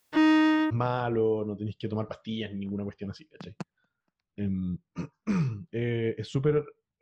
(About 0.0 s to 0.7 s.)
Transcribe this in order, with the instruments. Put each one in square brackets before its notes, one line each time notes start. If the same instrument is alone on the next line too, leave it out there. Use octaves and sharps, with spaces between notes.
[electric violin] D#4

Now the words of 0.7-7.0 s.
malo, no tenéis que tomar pastillas ni ninguna cuestión así, ¿cachai? Em, es súper